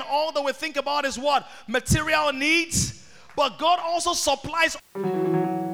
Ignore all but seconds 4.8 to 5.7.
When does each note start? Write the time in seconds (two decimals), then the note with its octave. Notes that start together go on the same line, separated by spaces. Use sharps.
4.95 G3 G4
5.03 F#3 F#4
5.14 E3
5.24 E3
5.34 F#3
5.44 F#3